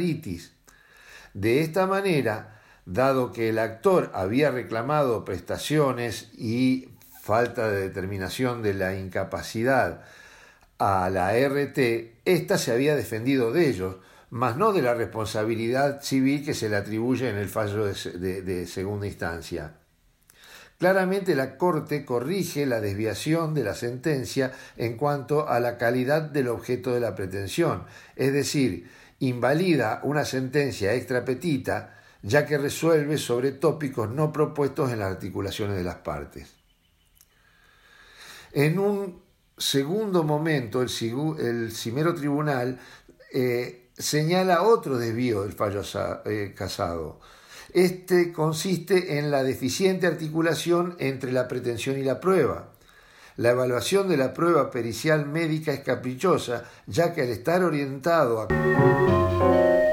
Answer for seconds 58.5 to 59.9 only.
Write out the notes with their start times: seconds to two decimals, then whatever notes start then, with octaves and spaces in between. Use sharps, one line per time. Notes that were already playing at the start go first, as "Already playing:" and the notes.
Already playing: D#2 F#4
58.74 C#3 F#3 C#4
59.07 F#2 F4
59.29 F4
59.40 F3 C4 F#4 C#5
59.51 D#5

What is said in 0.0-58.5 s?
litis. De esta manera, dado que el actor había reclamado prestaciones y falta de determinación de la incapacidad a la RT, ésta se había defendido de ellos, mas no de la responsabilidad civil que se le atribuye en el fallo de, segunda instancia. Claramente la Corte corrige la desviación de la sentencia en cuanto a la calidad del objeto de la pretensión, es decir, invalida una sentencia extrapetita ya que resuelve sobre tópicos no propuestos en las articulaciones de las partes. En un segundo momento, el, Cimero Tribunal eh, señala otro desvío del fallo eh, casado. Este consiste en la deficiente articulación entre la pretensión y la prueba. La evaluación de la prueba pericial médica es caprichosa, ya que al estar orientado a